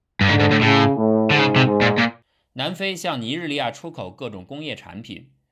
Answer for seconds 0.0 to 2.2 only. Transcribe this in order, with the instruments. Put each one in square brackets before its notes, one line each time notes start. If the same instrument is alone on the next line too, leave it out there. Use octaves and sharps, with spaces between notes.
[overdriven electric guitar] G2
[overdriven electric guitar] G#2 [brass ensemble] D3
[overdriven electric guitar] G#2
A2
[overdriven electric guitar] A2 [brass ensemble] C#3
[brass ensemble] A2
[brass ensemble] G#2 [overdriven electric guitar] D3
[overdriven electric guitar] C#3
C3
[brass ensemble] G#2
[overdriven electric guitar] A#2
A#2